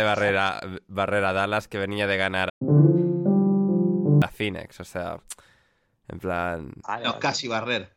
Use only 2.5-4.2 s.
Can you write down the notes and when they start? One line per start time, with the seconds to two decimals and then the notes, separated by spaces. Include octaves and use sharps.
2.61 C3
2.68 D3
2.77 E3
2.84 F3
3.26 G3
3.68 F3
4.05 D3